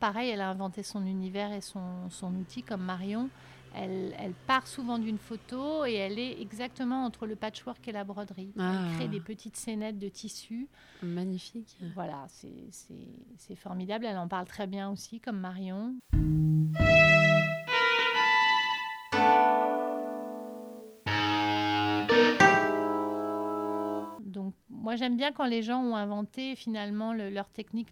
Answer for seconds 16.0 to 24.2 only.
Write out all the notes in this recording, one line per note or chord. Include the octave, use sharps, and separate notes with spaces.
D#3
D#3 G3 E5
A#4 B4
A5 B5
A3 B3 D4
G#2
B3 D#4 A#4 D5
G#2 E4 G4